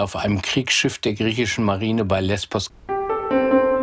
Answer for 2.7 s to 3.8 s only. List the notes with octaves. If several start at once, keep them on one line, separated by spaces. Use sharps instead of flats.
G4
A4
C4
C4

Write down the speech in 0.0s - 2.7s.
auf einem Kriegsschiff der griechischen Marine bei Lesbos